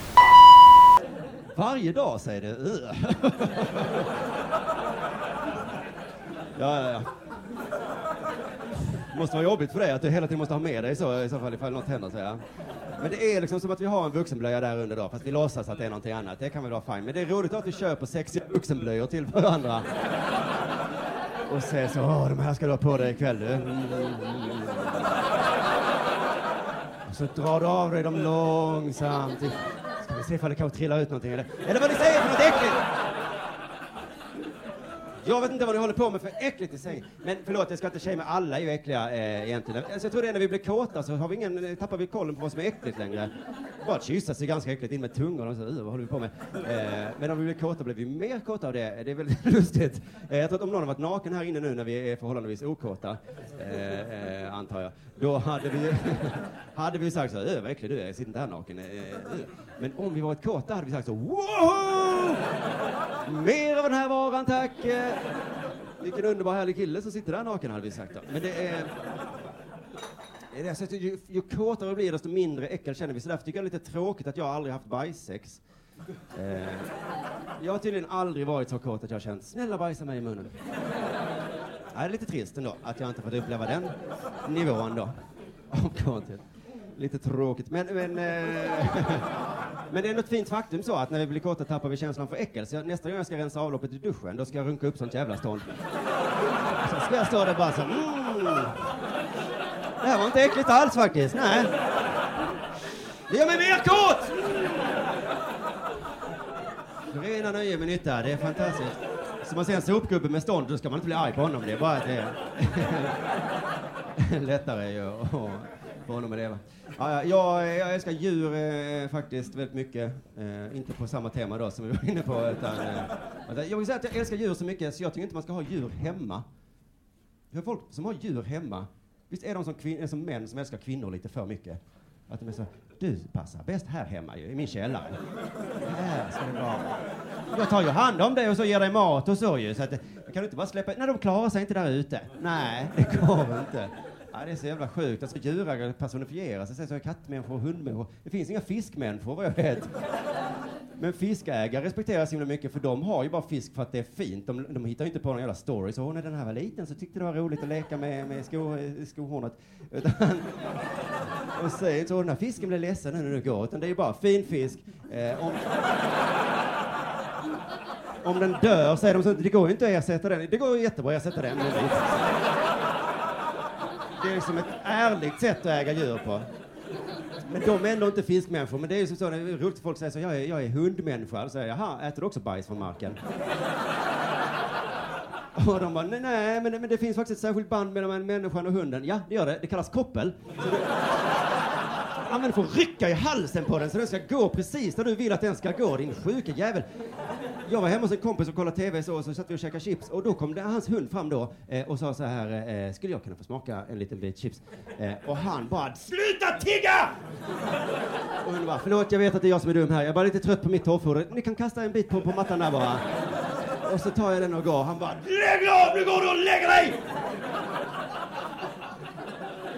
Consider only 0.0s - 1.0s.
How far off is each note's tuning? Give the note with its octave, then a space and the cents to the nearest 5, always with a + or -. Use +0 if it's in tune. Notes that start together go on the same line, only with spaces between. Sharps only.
B5 -5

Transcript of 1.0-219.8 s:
Varje dag säger det Ja, ja, ja. Måste vara jobbigt för dig att du hela tiden måste ha med dig så i så fall ifall något händer, så ja. Men det är liksom som att vi har en vuxenblöja där under då, fast vi låtsas att det är någonting annat. Det kan väl vara fint. Men det är roligt att vi köper sexiga vuxenblöjor till varandra. Och säger så, åh, de här ska du ha på dig ikväll du. Mm. Och så drar du av dig dem långsamt. Ska vi se ifall det kanske trillar ut någonting eller? Eller vad ni säger för något äckligt! Jag vet inte vad ni håller på med för äckligt i sängen. Men förlåt, jag ska inte shamea, alla är ju äckliga eh, egentligen. Alltså, jag tror det är när vi blir kåta så har vi ingen, eh, tappar vi kollen på vad som är äckligt längre. Bara att kyssas är ganska äckligt, in med tungan och så, uh, vad håller vi på med? Eh, men om vi blir kåta blir vi mer kåta av det. Det är väldigt lustigt. Eh, jag tror att om någon har varit naken här inne nu när vi är förhållandevis okåta, eh, eh, antar jag, då hade vi, hade vi sagt så här, vad äcklig du är, jag sitter inte här naken. Eh, eh. Men om vi varit kåta hade vi sagt så, wow! Mer av den här varan tack! Eh. Vilken underbar härlig kille som sitter där naken hade vi sagt då. Men det är... det är så ju, ju kåtare vi blir desto mindre äckel känner vi. Så därför tycker jag det är lite tråkigt att jag aldrig haft bajssex. Eh, jag har tydligen aldrig varit så kåt att jag har känt snälla bajsa mig i munnen. Det är lite trist ändå att jag inte fått uppleva den nivån då. Av kåthet. Lite tråkigt. Men, men, eh, men det är något fint faktum så att när vi blir kåta tappar vi känslan för äckel. Så jag, nästa gång jag ska rensa avloppet i duschen, då ska jag runka upp sånt jävla stånd. Så ska jag stå där bara så här, mm. Det här var inte äckligt alls faktiskt, nej. Det gör mig mer kåt! Rena nöje med nytta, det är fantastiskt. Så man ser en sopgubbe med stånd, då ska man inte bli arg på honom. Det är bara att det är lättare ju på honom med det. Va? ja, jag, jag älskar djur eh, faktiskt väldigt mycket. Eh, inte på samma tema då som vi var inne på. Utan, eh, alltså, jag vill säga att jag älskar djur så mycket så jag tycker inte man ska ha djur hemma. Det har folk som har djur hemma. Visst är de som, kvin- är som män som älskar kvinnor lite för mycket? Att de är så, du passar bäst här hemma ju, i min källare. Här ska det vara. Jag tar ju hand om dig och så ger dig mat och så ju. Så att, eh, kan du inte bara släppa, nej de klarar sig inte där ute. Nej, det går inte. Ja, det är så jävla sjukt. Alltså djurägare personifieras. Det sägs så är kattmänniskor och hundmänniskor. Det finns inga fiskmänniskor vad jag vet. Men fiskägare respekteras himla mycket för de har ju bara fisk för att det är fint. De, de hittar ju inte på någon jävla story. Så när den här var liten så tyckte det var roligt att leka med, med sko, skohornet. Utan, och säger inte så, den här fisken blir ledsen nu när du går. Utan det är ju bara fin fisk. Eh, om, om den dör säger de så det går ju inte att ersätta den. Det går ju jättebra att ersätta den. Det är liksom ett ärligt sätt att äga djur på. Men de är ändå inte fiskmänniskor. Men det är ju som så, det är roligt folk säger så, jag är, jag är hundmänniska. Då säger jag, jaha, äter du också bajs från marken? Och de bara, nej, nej men, men det finns faktiskt ett särskilt band mellan människan och hunden. Ja, det gör det. Det kallas koppel. Så du, använder för att rycka i halsen på den så den ska gå precis där du vill att den ska gå, din sjuka jävel. Jag var hemma hos en kompis och kollade TV så, och så satt vi och käkade chips och då kom det, hans hund fram då eh, och sa så här, eh, eh skulle jag kunna få smaka en liten bit chips? Eh, och han bara, sluta tigga! Och hunden bara, förlåt jag vet att det är jag som är dum här, jag är bara lite trött på mitt torrfoder. Ni kan kasta en bit på, på mattan där bara. Och så tar jag den och går. Han bara, lägg av, nu går du och lägger dig!